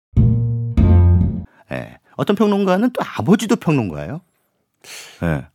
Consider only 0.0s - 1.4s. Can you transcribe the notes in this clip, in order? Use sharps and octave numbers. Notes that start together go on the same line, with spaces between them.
A#2
F2
F2